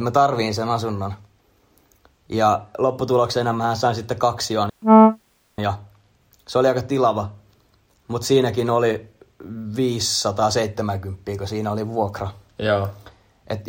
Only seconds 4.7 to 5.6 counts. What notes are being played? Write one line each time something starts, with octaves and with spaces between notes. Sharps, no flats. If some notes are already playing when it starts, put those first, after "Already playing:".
A3